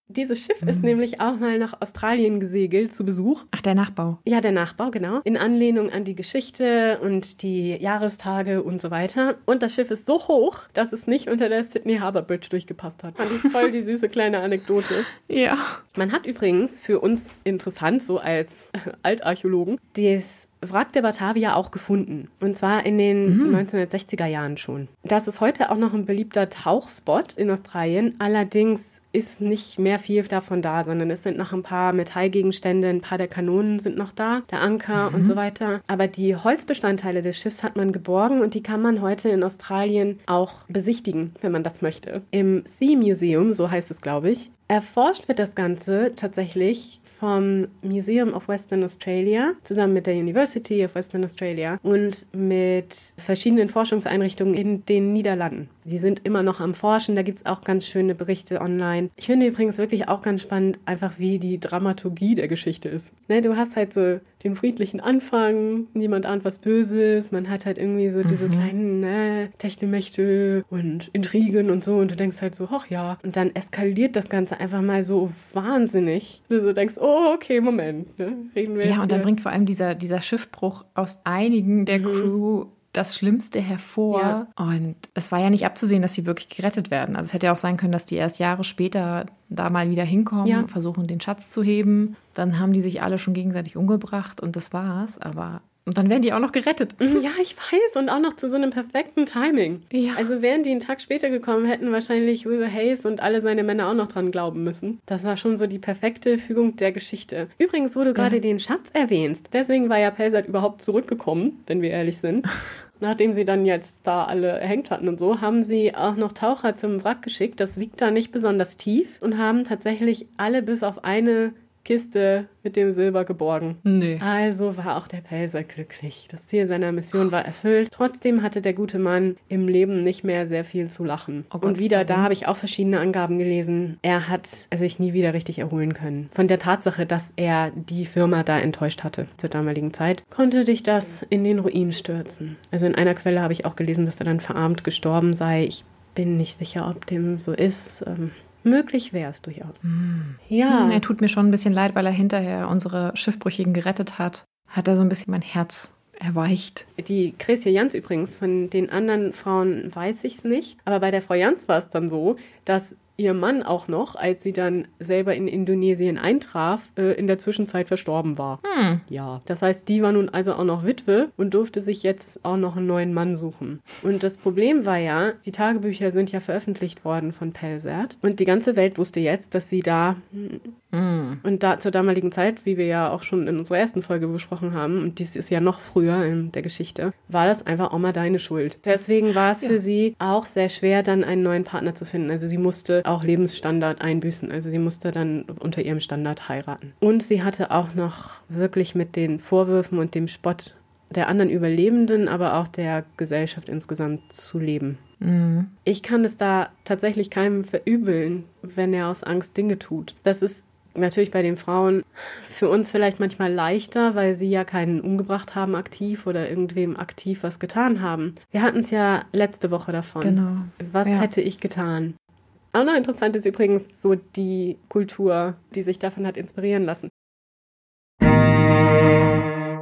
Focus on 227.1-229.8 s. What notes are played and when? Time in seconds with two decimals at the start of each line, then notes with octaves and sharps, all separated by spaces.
228.22 A1 D#3 B3